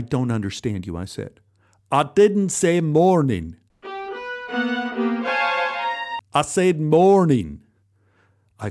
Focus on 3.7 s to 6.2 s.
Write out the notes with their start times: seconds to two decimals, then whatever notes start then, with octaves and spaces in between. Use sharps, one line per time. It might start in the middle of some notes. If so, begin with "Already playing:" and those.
3.83 G4
4.14 B4
4.51 A#3 B3 F#5
4.93 A#3 B3 G4
5.24 C5 C#5 F5 G#5 A5
5.79 A#5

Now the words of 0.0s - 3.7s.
don't understand you, I said. I didn't say morning.